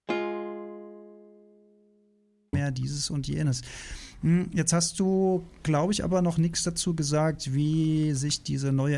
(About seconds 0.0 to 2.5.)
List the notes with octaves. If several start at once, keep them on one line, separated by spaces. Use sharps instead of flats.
G#3 F4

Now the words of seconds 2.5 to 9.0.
mehr, dieses und jenes. Hm, jetzt hast du, glaube ich, aber noch nichts dazu gesagt, wie sich diese neue